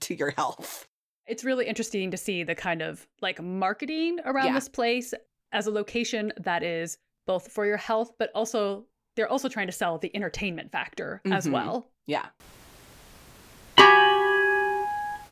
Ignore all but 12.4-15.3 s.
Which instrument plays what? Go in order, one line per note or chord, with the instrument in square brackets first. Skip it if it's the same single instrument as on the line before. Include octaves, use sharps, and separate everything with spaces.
[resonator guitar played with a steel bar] F#4 G4 [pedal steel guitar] G#5 B5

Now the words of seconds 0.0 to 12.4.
to your health. it's really interesting to see the kind of like marketing around Yeah. this place as a location that is both for your health, but also they're also trying to sell the entertainment factor as Mhm. well. Yeah,